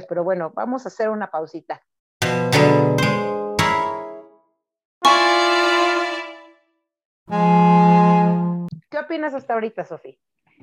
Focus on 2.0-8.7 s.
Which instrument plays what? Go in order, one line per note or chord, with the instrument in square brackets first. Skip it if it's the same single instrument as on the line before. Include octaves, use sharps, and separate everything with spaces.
[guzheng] B2 F3
B2 D3 F#3 G#3 B3
G#3 C5
E4 G#4 A#4 C#5 B5
[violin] E4 D5 [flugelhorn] F4 [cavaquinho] G#5 [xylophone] C#6
[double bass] F3 [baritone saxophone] G#3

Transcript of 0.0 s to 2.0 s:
Pero bueno, vamos a hacer una pausita.